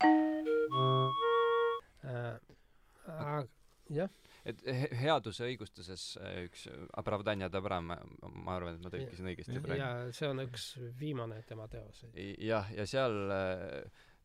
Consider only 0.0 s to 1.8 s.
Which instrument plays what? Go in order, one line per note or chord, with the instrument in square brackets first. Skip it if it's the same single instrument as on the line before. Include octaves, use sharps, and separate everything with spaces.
[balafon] D#4 F#5 [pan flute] D#5
[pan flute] A#4
[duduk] C3 [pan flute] C#6
[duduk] A#4